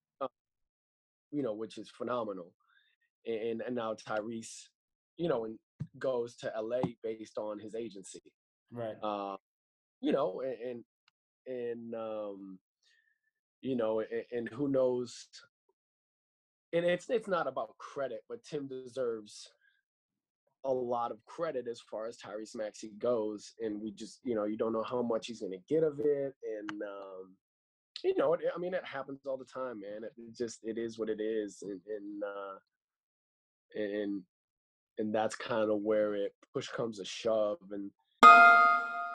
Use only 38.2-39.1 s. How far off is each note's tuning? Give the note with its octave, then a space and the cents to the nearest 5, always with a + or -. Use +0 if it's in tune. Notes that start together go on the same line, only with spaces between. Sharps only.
F5 +0 D#6 +0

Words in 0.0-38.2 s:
uh, you know which is phenomenal. And and now tyrese you know and goes to la based on his agency. Right. Uh, you know and and, and um you know and, and who knows? And it's it's not about credit, but Tim deserves a lot of credit as far as Tyrese Maxey goes, and we just you know you don't know how much he's going to get of it, and um, you know it, I mean it happens all the time, man. It, it just it is what it is, and and uh, and and that's kind of where it push comes to shove, and